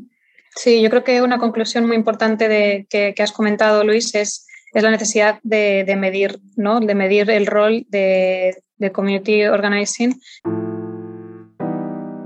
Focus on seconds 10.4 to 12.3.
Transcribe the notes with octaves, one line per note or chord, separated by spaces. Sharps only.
A2 F3 A3
E3 G3 B3 D#4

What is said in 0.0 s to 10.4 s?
Sí, yo creo que una conclusión muy importante de, que, que has comentado, Luis, es es la necesidad de, de, medir, ¿no? de medir el rol de, de community organizing